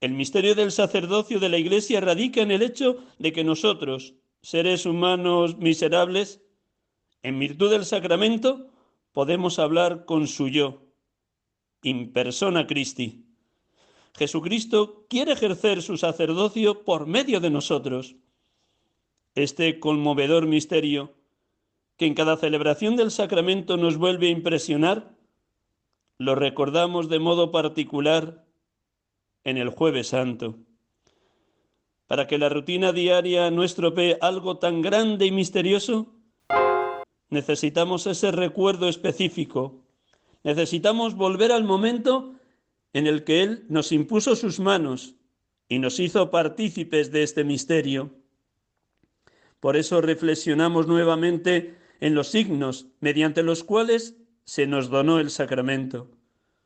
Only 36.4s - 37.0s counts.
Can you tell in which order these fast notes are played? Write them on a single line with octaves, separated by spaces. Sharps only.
F5 G#4 C5 F#4